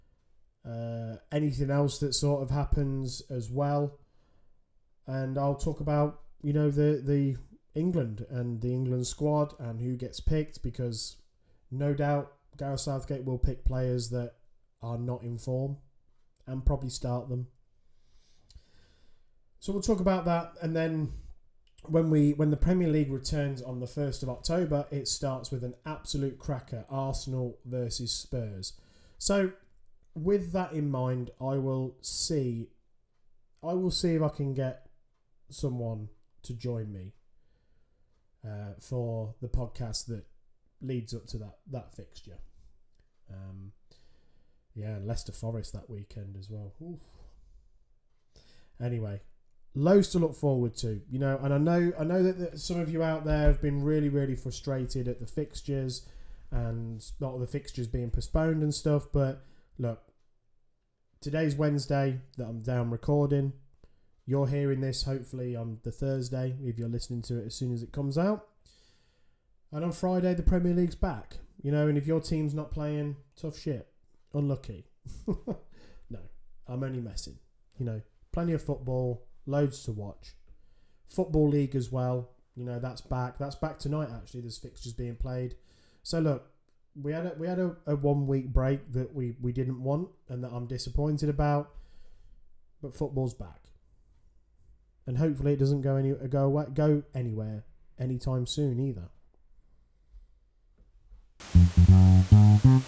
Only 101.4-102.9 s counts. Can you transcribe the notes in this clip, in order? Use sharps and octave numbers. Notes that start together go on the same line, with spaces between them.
F2
F2
F#2
G#2
C3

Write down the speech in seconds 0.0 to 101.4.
uh, anything else that sort of happens as well, and I'll talk about you know the the England and the England squad and who gets picked because no doubt Gareth Southgate will pick players that are not in form and probably start them. So we'll talk about that and then when we when the Premier League returns on the 1st of October, it starts with an absolute cracker, Arsenal versus Spurs. So with that in mind, I will see I will see if I can get someone to join me uh, for the podcast that leads up to that that fixture. Um, yeah, Leicester Forest that weekend as well. Oof. Anyway, loads to look forward to, you know, and I know I know that, that some of you out there have been really really frustrated at the fixtures and not the fixtures being postponed and stuff, but look, today's Wednesday that I'm down recording. You're hearing this hopefully on the Thursday if you're listening to it as soon as it comes out. And on Friday, the Premier League's back. You know, and if your team's not playing, tough shit. Unlucky. no, I'm only messing. You know, plenty of football, loads to watch. Football League as well. You know, that's back. That's back tonight, actually. There's fixtures being played. So, look, we had a, we had a, a one week break that we, we didn't want and that I'm disappointed about. But football's back. And hopefully it doesn't go any go away, go anywhere anytime soon either.